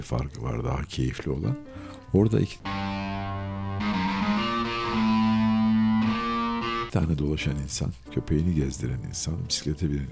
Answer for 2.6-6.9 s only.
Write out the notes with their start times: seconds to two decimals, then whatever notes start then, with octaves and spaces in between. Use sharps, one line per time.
2.66 G2
3.80 G#2
3.93 F#2
4.08 G2
4.21 G#2
4.36 A#2
4.64 A#2
4.84 G#2
4.93 A2
6.02 B2
6.06 A#2
6.62 A#2